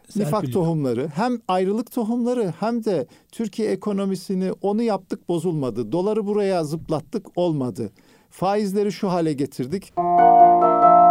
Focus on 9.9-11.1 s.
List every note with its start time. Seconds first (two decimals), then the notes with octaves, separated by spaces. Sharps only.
9.97 F3
10.18 A#3 D4 F#5
10.40 F3 F5
10.61 A#3 D4 E5
10.82 F3 E5